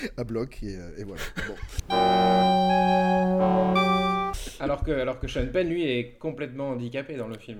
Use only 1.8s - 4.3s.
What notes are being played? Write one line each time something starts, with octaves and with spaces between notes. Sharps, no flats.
F#2 A#2 F#3 G5
G#5
A2 D3
G4 D6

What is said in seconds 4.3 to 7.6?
Alors que, alors que Sean Penn, lui, est complètement handicapé dans le film.